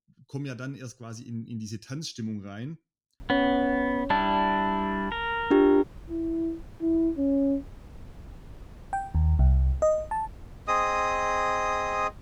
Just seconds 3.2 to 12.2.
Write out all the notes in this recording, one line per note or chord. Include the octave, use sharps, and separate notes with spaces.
B3 C#4 C#5
G3 D4 E4 A5
A#4
D4 F4 G4
E4
E4
C#4
G5
D#2
C2
D#5
A5
C4 G#4 D#5 D#6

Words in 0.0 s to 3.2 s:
komme ja dann erst quasi in, in diese Tanzstimmung rein.